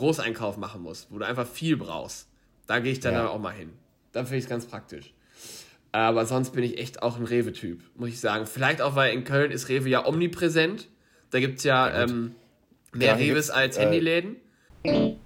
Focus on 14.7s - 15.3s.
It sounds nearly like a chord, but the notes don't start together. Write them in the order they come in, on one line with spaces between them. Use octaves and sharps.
E3 D4 C3 F#3 A3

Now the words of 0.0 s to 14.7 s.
Großeinkauf machen musst, wo du einfach viel brauchst, da gehe ich dann Ja. auch mal hin. Dann finde ich es ganz praktisch. Aber sonst bin ich echt auch ein Rewe-Typ, muss ich sagen. Vielleicht auch, weil in Köln ist Rewe ja omnipräsent. Da gibt es ja, ähm, mehr Ja, gibt's, als äh, Handyläden.